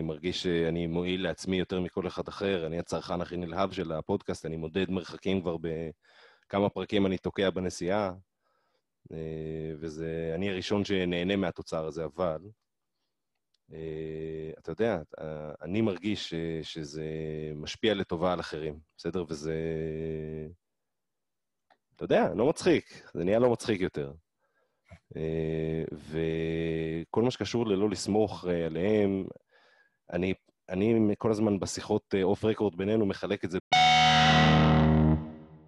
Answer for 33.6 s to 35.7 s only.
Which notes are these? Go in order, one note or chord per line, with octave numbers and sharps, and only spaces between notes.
D#2 F#5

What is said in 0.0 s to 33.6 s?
מרגיש שאני מועיל לעצמי יותר מכל אחד אחר, אני הצרכן הכי נלהב של הפודקאסט, אני מודד מרחקים כבר בכמה פרקים אני תוקע בנסיעה, אה, וזה, אני הראשון שנהנה מהתוצר הזה, אבל אה, אתה יודע, אה, אני מרגיש שזה משפיע לטובה על אחרים, בסדר? וזה... אתה יודע, לא מצחיק, זה נהיה לא מצחיק יותר. אה, וכל מה שקשור ללא לסמוך אה, עליהם, אני, אני כל הזמן בשיחות אוף רקורד בינינו מחלק את זה